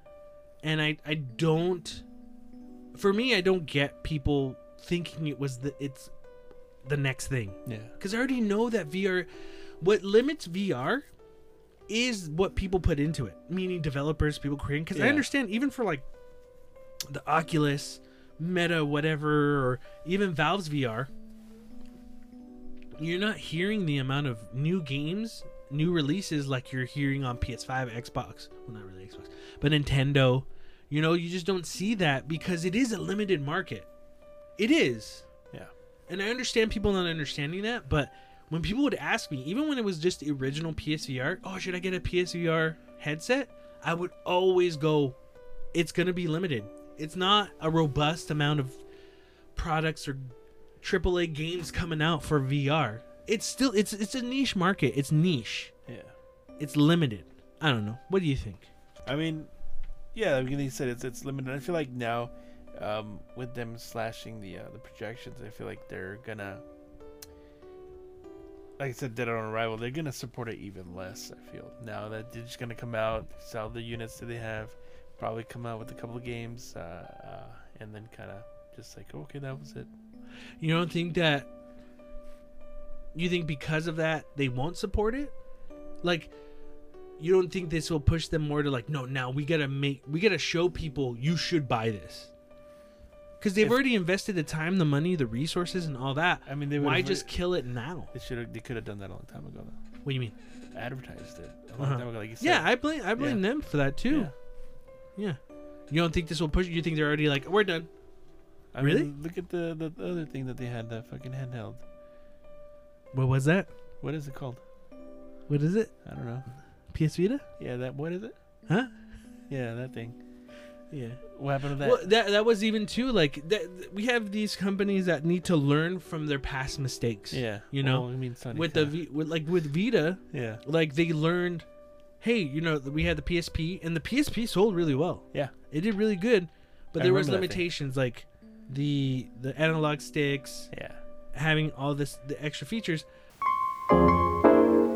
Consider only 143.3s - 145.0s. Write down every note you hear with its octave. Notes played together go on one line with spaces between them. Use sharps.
C6 C#6
D2 F3 C4 G#4 D5 C6
F2 C6 C#6
A#3 D4 E4 G#4 A#4 C5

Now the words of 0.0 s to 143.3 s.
And I I don't for me I don't get people thinking it was the it's the next thing Yeah. because I already know that VR, what limits VR, is what people put into it, meaning developers, people creating. Because I understand even for like the Oculus, Meta, whatever, or even Valve's VR, you're not hearing the amount of new games, new releases like you're hearing on PS5, Xbox. Well, not really Xbox, but Nintendo. You know, you just don't see that because it is a limited market. It is. And I understand people not understanding that, but when people would ask me, even when it was just the original PSVR, oh, should I get a PSVR headset? I would always go, it's going to be limited. It's not a robust amount of products or AAA games coming out for VR. It's still it's it's a niche market. It's niche. Yeah. It's limited. I don't know. What do you think? I mean, yeah, like you said, it's it's limited. I feel like now, um, with them slashing the uh, the projections, I feel like they're gonna, like I said, Dead on Arrival, they're gonna support it even less. I feel now that they're just gonna come out, sell the units that they have, probably come out with a couple of games, uh, uh, and then kind of just like, okay, that was it. You don't think that you think because of that they won't support it? Like you don't think this will push them more to like no, now we got to make we got to show people you should buy this. Cuz they've If- already invested the time, the money, the resources and all that. I mean, they Why just kill it now? They should have. They could have done that a long time ago. Though. What do you mean? Advertised it a long Uh-huh. time ago, like you said. Yeah, I blame I blame them for that too. Yeah. Yeah. You don't think this will push you think they're already like we're done. I Really? Mean, look at the, the the other thing that they had, the fucking handheld. What was that? What is it called? What is it? I don't know. PS Vita? Yeah, that. What is it? Huh? Yeah, that thing. Yeah. What happened to that? Well, that that was even too like that, we have these companies that need to learn from their past mistakes. yeah, you know, well, I mean, Sony With the kinda- v, with, like with Vita, yeah, like they learned, hey, you know, we had the PSP and the PSP sold really well. yeah, It did really good, but I there was remember that thing. limitations like the the analog sticks yeah, having all this the extra features.